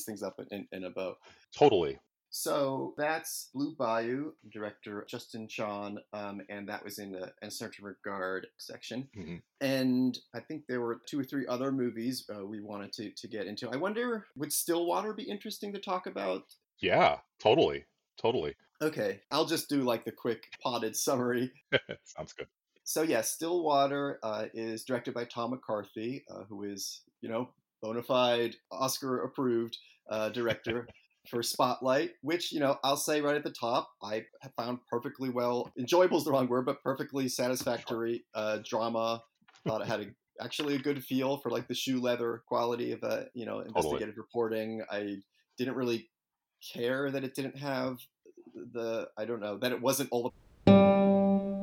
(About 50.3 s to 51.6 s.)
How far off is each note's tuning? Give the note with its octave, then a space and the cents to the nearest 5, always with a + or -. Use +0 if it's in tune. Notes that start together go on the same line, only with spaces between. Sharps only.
G3 +5